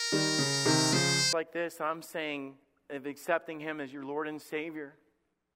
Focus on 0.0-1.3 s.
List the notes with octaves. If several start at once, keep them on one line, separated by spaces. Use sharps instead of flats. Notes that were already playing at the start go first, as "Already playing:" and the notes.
Already playing: A#4
D#3 G3
C#3
C3 D#3
C#3 F3 C5